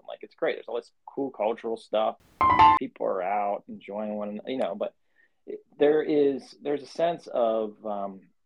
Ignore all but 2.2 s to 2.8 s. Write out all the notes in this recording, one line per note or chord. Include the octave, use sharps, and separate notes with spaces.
C6
B5
A5 C6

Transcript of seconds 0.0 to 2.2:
Like it's great. There's all this cool cultural stuff.